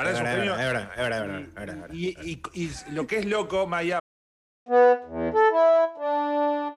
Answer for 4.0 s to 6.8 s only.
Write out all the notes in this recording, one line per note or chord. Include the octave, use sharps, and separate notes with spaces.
B3
E2
A4
E4
D4